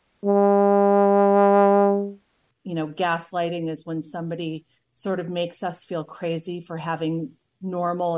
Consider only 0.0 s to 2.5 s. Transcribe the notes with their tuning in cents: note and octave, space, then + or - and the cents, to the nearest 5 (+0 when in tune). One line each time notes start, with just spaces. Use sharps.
G3 +40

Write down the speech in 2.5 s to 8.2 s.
you know, gaslighting is when somebody sort of makes us feel crazy for having normal